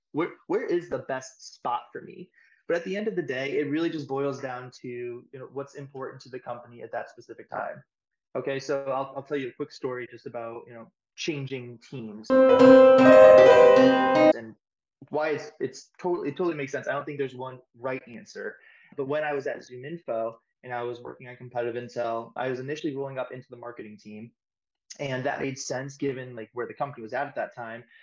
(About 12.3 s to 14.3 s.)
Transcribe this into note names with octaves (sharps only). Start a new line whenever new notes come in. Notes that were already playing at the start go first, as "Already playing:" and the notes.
Already playing: C4 C5
B4
C4 C5
C4 C5
D#5
C5
D#5
G4
B4
C5
C4
D#4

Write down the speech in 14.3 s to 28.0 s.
and why it's it's totally it totally makes sense. I don't think there's one right answer. But when I was at ZoomInfo and I was working on competitive intel, I was initially rolling up into the marketing team. And that made sense given like where the company was at at that time.